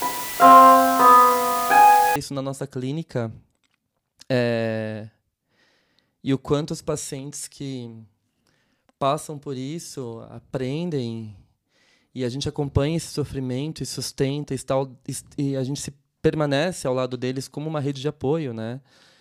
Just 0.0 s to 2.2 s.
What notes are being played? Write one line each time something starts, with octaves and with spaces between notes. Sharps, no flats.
B5
C4 F5
B3
G5 G#5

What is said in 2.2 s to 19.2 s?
isso na nossa clínica. É... E o quanto os pacientes que passam por isso, aprendem e a gente acompanha esse sofrimento e sustenta e, está, e a gente se permanece ao lado deles como uma rede de apoio, né?